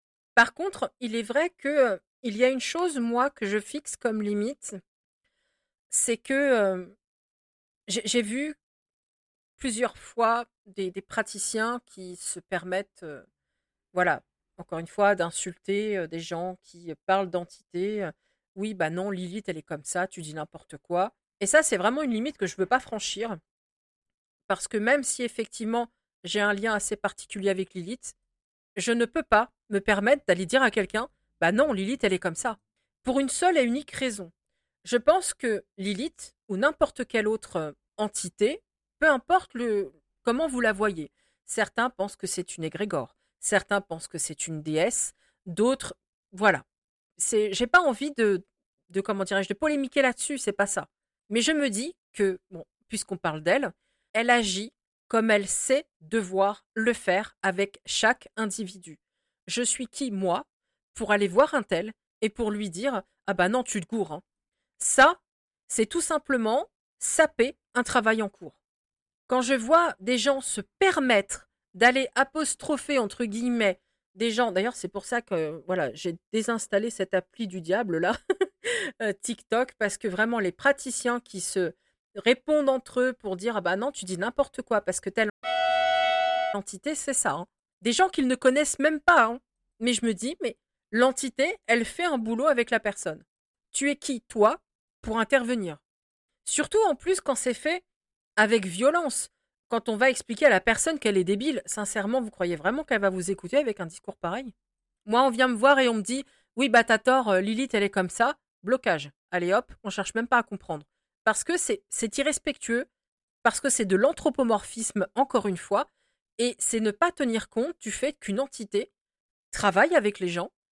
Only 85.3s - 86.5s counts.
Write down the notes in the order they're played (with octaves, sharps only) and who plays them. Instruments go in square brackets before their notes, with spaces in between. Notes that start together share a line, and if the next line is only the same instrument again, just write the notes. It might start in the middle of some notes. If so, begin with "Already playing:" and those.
[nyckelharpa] E5 F#5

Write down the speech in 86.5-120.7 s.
entité c'est ça. Hein. Des gens qu'ils ne connaissent même pas. Hein. Mais je me dis mais L'entité, elle fait un boulot avec la personne. Tu es qui, toi, pour intervenir? Surtout en plus quand c'est fait avec violence. Quand on va expliquer à la personne qu'elle est débile, sincèrement, vous croyez vraiment qu'elle va vous écouter avec un discours pareil? Moi, on vient me voir et on me dit Oui, bah t'as tort, euh, Lilith, elle est comme ça. Blocage. Allez hop, on cherche même pas à comprendre. Parce que c'est, c'est irrespectueux, parce que c'est de l'anthropomorphisme, encore une fois, et c'est ne pas tenir compte du fait qu'une entité travaille avec les gens,